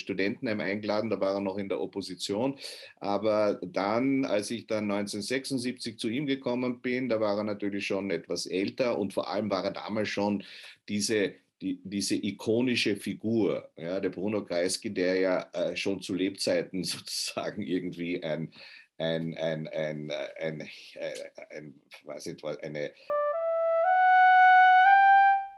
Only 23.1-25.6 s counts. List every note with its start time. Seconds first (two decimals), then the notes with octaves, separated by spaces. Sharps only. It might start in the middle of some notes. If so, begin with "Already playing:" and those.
Already playing: D5
23.34 E5
23.84 F#5
24.85 G5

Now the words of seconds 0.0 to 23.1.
Studentenheim eingeladen, da war er noch in der Opposition, aber dann, als ich dann 1976 zu ihm gekommen bin, da war er natürlich schon etwas älter und vor allem war er damals schon diese die, diese ikonische Figur, ja, der Bruno Kreisky, der ja äh, schon zu Lebzeiten sozusagen irgendwie ein, ein, ein, ein, ein, ein, ein weiß nicht, eine,